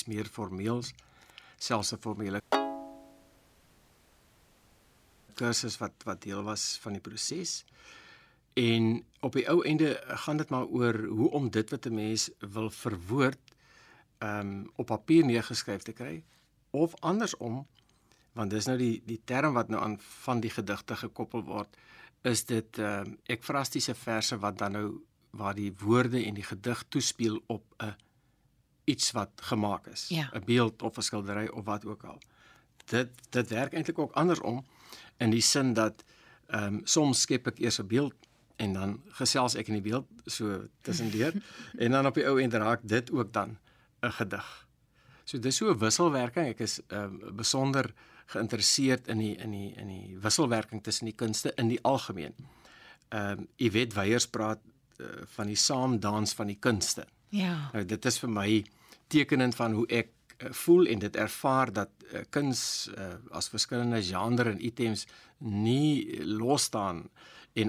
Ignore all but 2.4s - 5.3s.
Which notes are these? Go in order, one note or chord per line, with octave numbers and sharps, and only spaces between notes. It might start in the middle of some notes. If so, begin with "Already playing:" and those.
C#4 E4 G#4